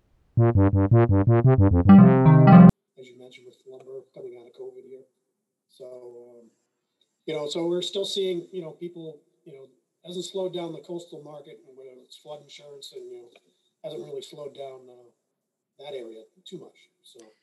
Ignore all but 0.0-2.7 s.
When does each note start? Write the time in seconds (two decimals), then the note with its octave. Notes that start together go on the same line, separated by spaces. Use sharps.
0.37 A#2
0.55 G2
0.73 G2
0.91 A#2
1.09 G2
1.27 A#2
1.44 C3
1.58 G2
1.71 F2
1.85 G2 G3
1.98 C3 F3
2.26 D#3
2.47 G3
2.52 F3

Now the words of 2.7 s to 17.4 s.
as you mentioned with lumber coming out of COVID here. So, um, you know, so we're still seeing, you know, people, you know, hasn't slowed down the coastal market, and whether it's flood insurance, and you know, hasn't really slowed down uh, that area too much. So.